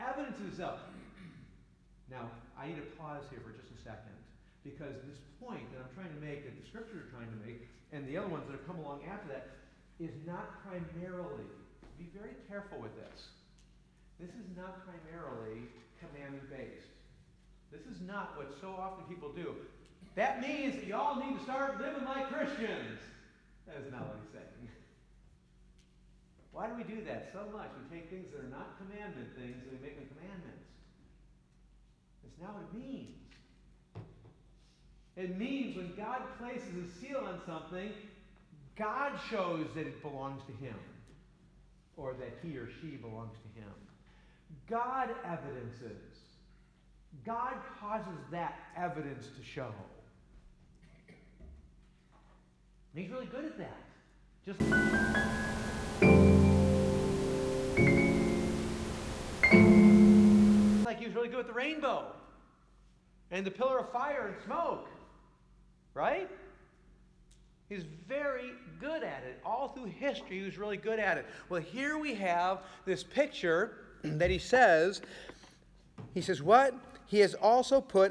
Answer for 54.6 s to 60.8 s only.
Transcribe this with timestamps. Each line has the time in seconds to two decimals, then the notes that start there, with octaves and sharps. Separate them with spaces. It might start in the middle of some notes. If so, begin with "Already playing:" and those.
Already playing: D2 C#3 E3 G#3 B6
54.72 F#6
54.93 G6
55.15 G#6
56.02 F2 D3 G3 D7
57.77 D2 C#3 F3 C#7
57.87 C7
57.97 C#7
59.43 C7
59.51 G#2 F3 A3 C#7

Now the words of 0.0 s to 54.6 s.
evidences itself. Now, I need to pause here for just a second. Because this point that I'm trying to make, that the scriptures are trying to make, and the other ones that have come along after that, is not primarily, be very careful with this. This is not primarily commandment based. This is not what so often people do. That means that y'all need to start living like Christians. That is not what he's saying. Why do we do that so much? We take things that are not commandment things and we make them commandments. That's not what it means. It means when God places a seal on something, God shows that it belongs to Him, or that he or she belongs to Him. God evidences. God causes that evidence to show. And he's really good at that. Just